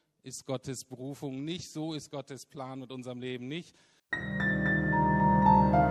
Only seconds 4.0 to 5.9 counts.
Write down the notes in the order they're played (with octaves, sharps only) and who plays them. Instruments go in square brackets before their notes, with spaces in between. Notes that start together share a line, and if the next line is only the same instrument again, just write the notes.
[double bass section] D2 C3 D#3 G3 [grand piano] A#6
[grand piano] A6
A6
A#5
A#5
A#5
A5
F5